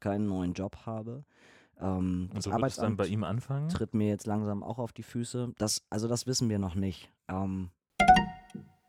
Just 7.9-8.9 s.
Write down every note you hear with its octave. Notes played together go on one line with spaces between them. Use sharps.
F5
F#5
A#5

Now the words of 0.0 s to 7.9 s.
keinen neuen Job habe. Ähm, Und das so wird es dann bei ihm anfangen? tritt mir jetzt langsam auch auf die Füße. Das, also das wissen wir noch nicht. Ähm,